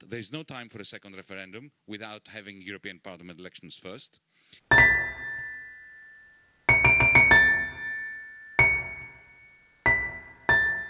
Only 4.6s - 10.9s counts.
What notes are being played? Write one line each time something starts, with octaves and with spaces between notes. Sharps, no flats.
A6
B6
C#7
D7
D7
C#7
A6
C#7
B6
A6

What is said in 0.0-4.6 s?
There is no time for a second referendum without having European Parliament elections first.